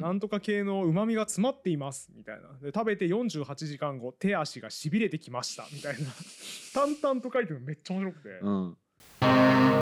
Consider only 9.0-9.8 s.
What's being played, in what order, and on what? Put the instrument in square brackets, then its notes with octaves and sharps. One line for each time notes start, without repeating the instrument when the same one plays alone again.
[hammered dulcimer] G#2 D#3 [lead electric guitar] C3